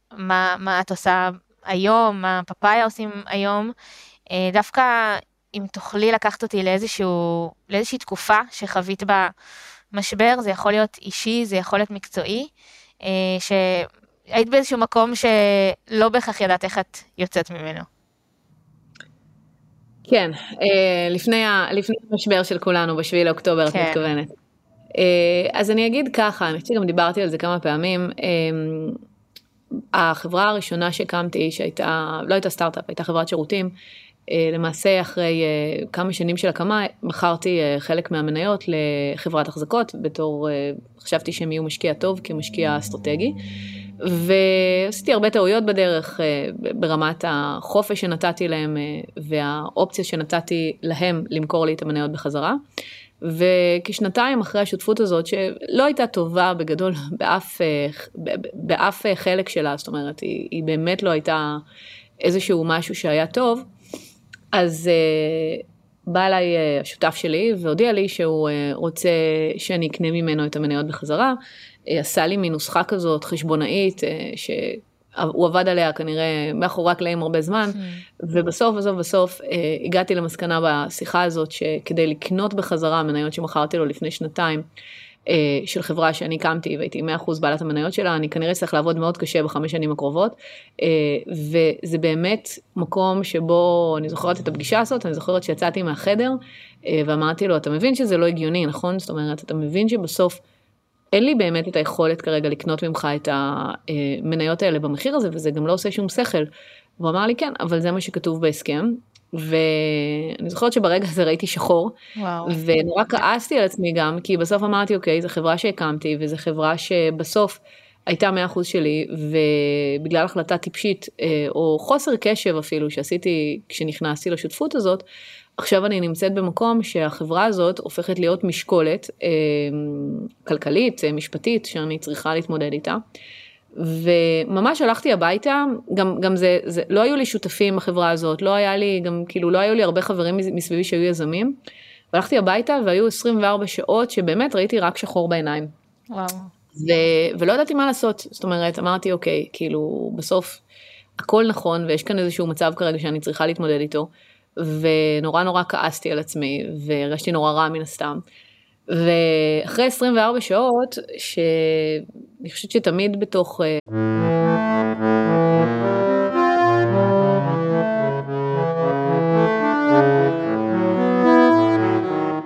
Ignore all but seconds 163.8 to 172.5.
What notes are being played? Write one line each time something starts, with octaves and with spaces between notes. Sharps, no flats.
A2
E3
A3
A2
A2
E3
A#2
G3
C4
F4
A#2
G3
C#3
E3
A3
C#3
C#3
E3
C#3
E3
A3
D4
C#3
E3
A2
F#3
B3
E4
A2
F#3
D#3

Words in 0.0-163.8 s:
מה, מה את עושה היום, מה פאפאיה עושים היום, אה, דווקא אם תוכלי לקחת אותי לאיזשהו, לאיזושהי תקופה שחווית בה משבר, זה יכול להיות אישי, זה יכול להיות מקצועי, אה, שהיית באיזשהו מקום שלא בהכרח ידעת איך את יוצאת ממנו. כן, אה, לפני, לפני המשבר של כולנו, בשביעי לאוקטובר, כן. את מתכוונת. אה, אז אני אגיד ככה, אני חושבת שגם דיברתי על זה כמה פעמים. אה, החברה הראשונה שהקמתי, שהייתה, לא הייתה סטארט-אפ, הייתה חברת שירותים, למעשה אחרי כמה שנים של הקמה, מכרתי חלק מהמניות לחברת החזקות, בתור, חשבתי שהם יהיו משקיע טוב כמשקיע אסטרטגי. ועשיתי הרבה טעויות בדרך אה, ברמת החופש שנתתי להם אה, והאופציה שנתתי להם למכור לי את המניות בחזרה. וכשנתיים אחרי השותפות הזאת, שלא הייתה טובה בגדול באף, אה, באף חלק שלה, זאת אומרת, היא, היא באמת לא הייתה איזשהו משהו שהיה טוב, אז בא אליי השותף שלי והודיע לי שהוא רוצה שאני אקנה ממנו את המניות בחזרה. עשה לי מנוסחה כזאת חשבונאית, אה, שהוא עבד עליה כנראה מאחורי הקלעים הרבה זמן, mm. ובסוף בסוף בסוף אה, הגעתי למסקנה בשיחה הזאת שכדי לקנות בחזרה מניות שמכרתי לו לפני שנתיים, אה, של חברה שאני הקמתי והייתי 100% בעלת המניות שלה, אני כנראה צריך לעבוד מאוד קשה בחמש שנים הקרובות, וזה באמת מקום שבו אני זוכרת את הפגישה הזאת, אני זוכרת שיצאתי מהחדר ואמרתי לו, אתה מבין שזה לא הגיוני, נכון? זאת אומרת, אתה מבין שבסוף אין לי באמת את היכולת כרגע לקנות ממך את המניות האלה במחיר הזה, וזה גם לא עושה שום שכל. והוא אמר לי כן, אבל זה מה שכתוב בהסכם. ואני זוכרת שברגע הזה ראיתי שחור, וואו. ונורא כעסתי על עצמי גם, כי בסוף אמרתי, אוקיי, זו חברה שהקמתי, וזו חברה שבסוף הייתה 100% שלי, ובגלל החלטה טיפשית, אה, או חוסר קשב אפילו שעשיתי כשנכנסתי לשותפות הזאת, עכשיו אני נמצאת במקום שהחברה הזאת הופכת להיות משקולת אה, כלכלית, אה, משפטית, שאני צריכה להתמודד איתה. וממש הלכתי הביתה, גם, גם זה, זה, לא היו לי שותפים בחברה הזאת, לא היה לי, גם כאילו לא היו לי הרבה חברים מסביבי שהיו יזמים. והלכתי הביתה והיו 24 שעות שבאמת ראיתי רק שחור בעיניים. וואו. ו, ולא ידעתי מה לעשות, זאת אומרת, אמרתי, אוקיי, כאילו, בסוף הכל נכון ויש כאן איזשהו מצב כרגע שאני צריכה להתמודד איתו. ונורא נורא כעסתי על עצמי והרגשתי נורא רע מן הסתם. ואחרי 24 שעות, שאני חושבת שתמיד בתוך uh,